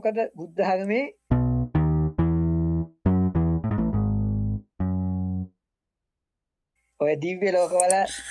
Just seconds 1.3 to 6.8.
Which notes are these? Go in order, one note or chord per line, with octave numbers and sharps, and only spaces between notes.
B1 B2
D#2 D#3
E2 E3
F#2 F#3
E2 E3
A2
G#2
A1 A2
G#1 G#2
F#2